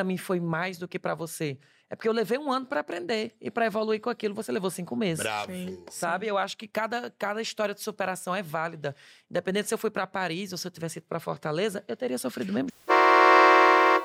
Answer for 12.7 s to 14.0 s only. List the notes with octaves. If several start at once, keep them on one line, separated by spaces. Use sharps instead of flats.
E4 F#4 A#4 C5 D5